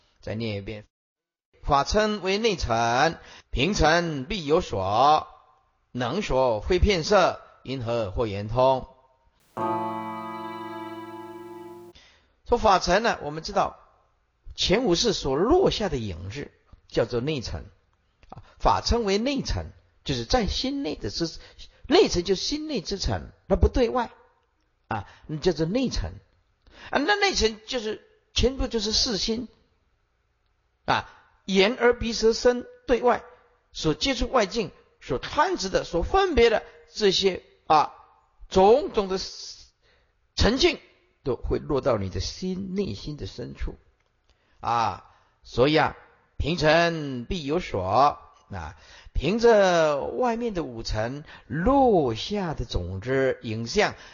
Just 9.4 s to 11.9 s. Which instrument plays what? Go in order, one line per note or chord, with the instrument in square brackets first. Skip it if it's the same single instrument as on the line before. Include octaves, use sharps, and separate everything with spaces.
[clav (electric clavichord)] A2 [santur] F3 D#6 [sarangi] E4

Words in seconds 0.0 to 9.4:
再念一遍，法称为内尘，平尘必有所，能所会骗色，因何或圆通。